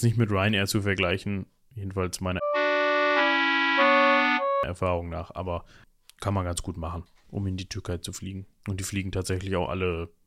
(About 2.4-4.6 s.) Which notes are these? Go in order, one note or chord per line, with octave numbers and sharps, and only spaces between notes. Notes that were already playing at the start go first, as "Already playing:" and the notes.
Already playing: D5
D4 F#4
C#4 E4
B3 D4 C#5
C#5